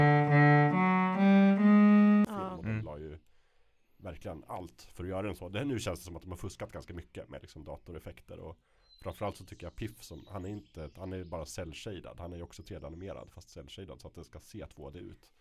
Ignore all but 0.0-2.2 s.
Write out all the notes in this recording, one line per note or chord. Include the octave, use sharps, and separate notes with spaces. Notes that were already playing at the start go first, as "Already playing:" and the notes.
Already playing: D3
D3
F#3
G3
G#3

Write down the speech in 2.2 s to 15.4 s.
film Ja. och de Mm. la ju verkligen allt för att göra en så. Det nu känns det som att de har fuskat ganska mycket med liksom datoreffekter och framförallt så tycker jag Piff som, han är inte, han är bara cell-shaded. Han är ju också 3D-animerad fast cell-shaded så att det ska se 2D ut.